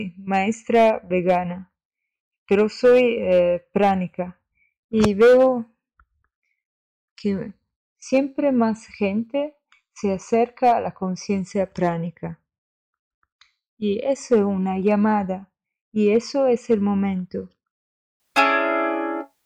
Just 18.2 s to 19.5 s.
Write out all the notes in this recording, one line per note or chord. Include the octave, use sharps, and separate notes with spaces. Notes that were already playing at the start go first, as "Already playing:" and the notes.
C#4 D4 E4 G#4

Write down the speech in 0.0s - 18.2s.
maestra vegana pero soy eh, pránica y veo que siempre más gente se acerca a la conciencia pránica. Y eso es una llamada y eso es el momento.